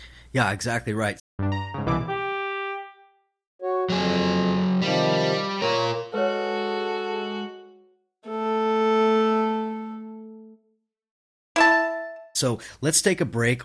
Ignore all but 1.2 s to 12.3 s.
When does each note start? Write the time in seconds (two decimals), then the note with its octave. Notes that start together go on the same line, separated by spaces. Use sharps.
1.39 G2 D4
1.52 A#5
1.74 G#2 C#3
1.86 C2 B2 E3 E4 D6
2.08 G4
3.62 F#4 C#5
3.90 F2 F#3 G#4
4.82 C3 D#3 F3 G3
5.62 F4 A#4 C#5
6.14 G#3 F#4 G#4 A4 B4 C#5
8.28 A3 A4
11.56 E4 E5 A5